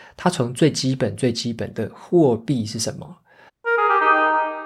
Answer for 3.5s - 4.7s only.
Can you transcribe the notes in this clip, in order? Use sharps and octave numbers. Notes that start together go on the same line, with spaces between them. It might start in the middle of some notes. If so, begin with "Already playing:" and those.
A#4
G#4
G4
D#4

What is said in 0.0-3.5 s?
他从最基本、最基本的货币是什么